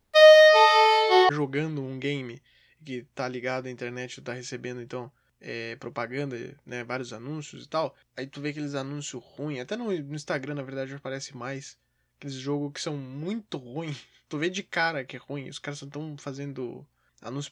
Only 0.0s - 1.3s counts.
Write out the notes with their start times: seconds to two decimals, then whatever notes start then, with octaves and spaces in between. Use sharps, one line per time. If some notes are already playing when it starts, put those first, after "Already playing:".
0.15 D#5
0.55 A4
1.10 F#4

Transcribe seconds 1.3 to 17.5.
jogando um game que tá ligado à internet, tá recebendo então é, propaganda, né, vários anúncios e tal. Aí tu vê aqueles anúncios ruins, até no, no Instagram na verdade aparece mais, Aqueles jogos que são muito ruins. Tu vê de cara que é ruim. Os caras estão fazendo anúncio